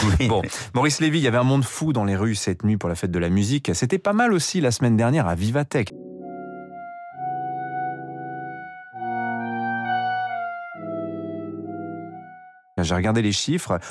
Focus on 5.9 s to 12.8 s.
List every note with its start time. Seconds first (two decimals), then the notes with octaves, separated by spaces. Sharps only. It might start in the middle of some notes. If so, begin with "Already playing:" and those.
Already playing: F2 D3 F#3 B3
6.21 F5
6.66 F5
7.12 F2 C#3 E3 G3 F#5
8.02 F#5
8.93 A#2 F3 A#3 F#5
9.38 G5
9.83 F#5
10.28 F5
10.73 G#2 E3 G3 B3 E5
11.64 F5
12.09 F#5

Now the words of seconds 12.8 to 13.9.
hein. J'ai regardé les chiffres.